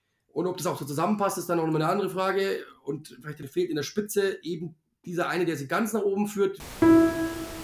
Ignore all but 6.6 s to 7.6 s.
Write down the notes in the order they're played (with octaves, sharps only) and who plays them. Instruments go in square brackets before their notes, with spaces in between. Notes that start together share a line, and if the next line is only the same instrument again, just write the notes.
[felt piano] E4